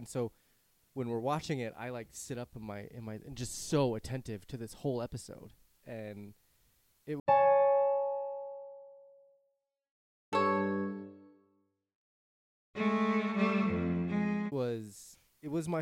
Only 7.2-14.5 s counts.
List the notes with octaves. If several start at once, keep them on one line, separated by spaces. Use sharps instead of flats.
C#5 G#5 A5
G2 A4 C#5
G#3 A3
G3 A3
F2
G#3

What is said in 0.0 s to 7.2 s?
and so when we're watching it, I like sit up in my in my and just so attentive to this whole episode, and it